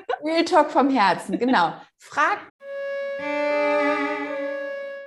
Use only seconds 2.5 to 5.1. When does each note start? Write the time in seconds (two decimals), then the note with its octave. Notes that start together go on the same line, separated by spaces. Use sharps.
2.65 C#5
3.20 D4
3.51 G#4
4.28 C#5